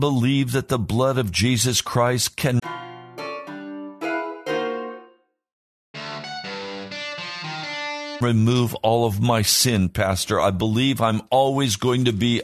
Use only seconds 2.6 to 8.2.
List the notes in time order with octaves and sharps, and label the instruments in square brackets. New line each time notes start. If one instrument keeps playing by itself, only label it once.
[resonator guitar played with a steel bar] B2 F3 F4
C#4 A4 D5
G3 D4
E4 G#4 B4 D5 F5
A#3 D#4 F4 F#4 A#4 C5
[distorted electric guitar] D2
F#5
G2
D4
F3
D#3
D4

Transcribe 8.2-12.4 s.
remove all of my sin, Pastor. I believe I'm always going to be